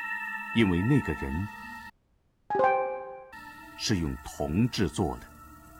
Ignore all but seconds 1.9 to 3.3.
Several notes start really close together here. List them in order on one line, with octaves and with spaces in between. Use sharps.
G#5 G4 C5 G5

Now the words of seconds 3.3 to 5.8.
是用铜制作的。